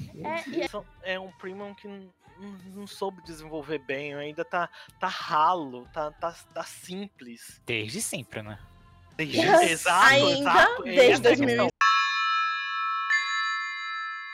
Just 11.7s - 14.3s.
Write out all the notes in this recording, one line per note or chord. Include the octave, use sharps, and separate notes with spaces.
C#6 E6 G#6 A6 E7
A6 C7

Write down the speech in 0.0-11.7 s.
É, é- é um premium que não, não- não soube desenvolver bem, ainda tá, tá ralo, tá, tá, tá simples. Desde sempre, né? Desde, Yes, exato, ainda, exato. desde essa é a 2000, questão.